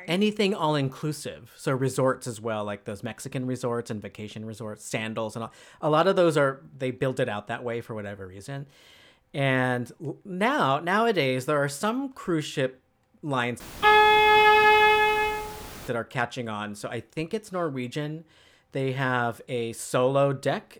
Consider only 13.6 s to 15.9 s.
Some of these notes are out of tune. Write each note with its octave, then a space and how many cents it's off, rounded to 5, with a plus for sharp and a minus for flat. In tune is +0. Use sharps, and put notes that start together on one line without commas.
G#4 +40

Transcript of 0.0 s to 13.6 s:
anything all inclusive. So resorts as well, like those Mexican resorts and vacation resorts, sandals and all. A lot of those are they built it out that way for whatever reason. And now nowadays there are some cruise ship lines